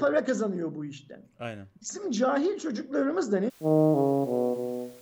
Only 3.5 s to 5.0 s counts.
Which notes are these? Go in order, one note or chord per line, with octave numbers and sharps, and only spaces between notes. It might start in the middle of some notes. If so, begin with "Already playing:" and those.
D#3
C#3
B2
B2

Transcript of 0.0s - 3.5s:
para kazanıyor bu işten. Aynen. Bizim cahil çocuklarımız da ne